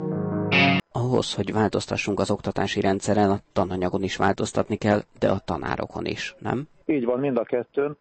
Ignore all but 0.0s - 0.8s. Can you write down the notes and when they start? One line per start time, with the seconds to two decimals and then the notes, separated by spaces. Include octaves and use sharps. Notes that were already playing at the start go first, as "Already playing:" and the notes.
Already playing: D#3 F#3
0.11 G#2
0.32 G#2
0.52 C#3 F#3